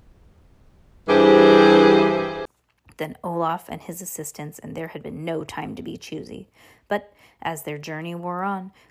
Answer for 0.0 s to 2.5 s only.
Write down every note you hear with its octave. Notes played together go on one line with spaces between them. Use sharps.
G2 E3 G4 G#4 C5